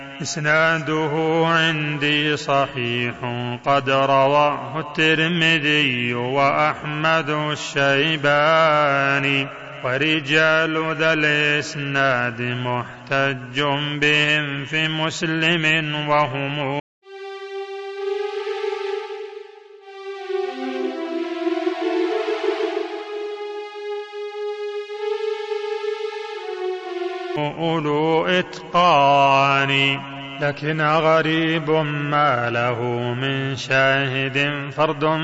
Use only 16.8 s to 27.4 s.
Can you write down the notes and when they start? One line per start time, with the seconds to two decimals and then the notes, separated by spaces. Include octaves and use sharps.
17.01 G4
17.94 G#4
18.26 A4
19.80 G4
20.11 F#4
20.42 C4
20.73 E4
21.03 F4
21.35 F#4
21.66 A4
21.97 G#4
22.27 G4
22.58 G#4
24.45 G#4
24.92 A4
25.37 G#4
26.30 F#4
26.78 F4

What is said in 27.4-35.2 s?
أولو إتقان. لكن غريب ما له من شاهد فرد